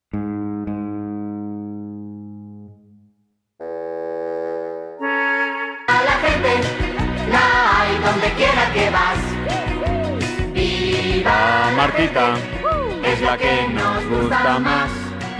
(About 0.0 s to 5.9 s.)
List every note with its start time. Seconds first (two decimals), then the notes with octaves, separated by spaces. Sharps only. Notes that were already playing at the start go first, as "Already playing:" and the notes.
0.13 G#2
0.67 G#2
3.60 E2
4.98 C#4 A4 A#5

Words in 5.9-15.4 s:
la gente, la hay donde quiera que vas. Viva Ah, Martita es la que nos gusta más.